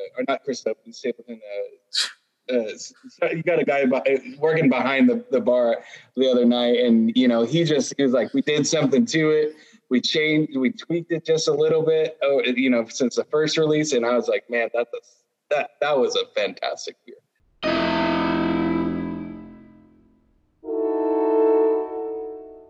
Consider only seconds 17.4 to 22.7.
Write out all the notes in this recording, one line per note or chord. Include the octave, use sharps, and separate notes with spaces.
F1 E4 D#5
D#4 E4 F#4 A4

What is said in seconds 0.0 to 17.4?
or not Chris Stapleton. Stapleton uh, uh, you got a guy working behind the, the bar the other night, and you know he just he was like, we did something to it. We changed, we tweaked it just a little bit. Oh, you know, since the first release, and I was like, man, that's a, that that was a fantastic beer.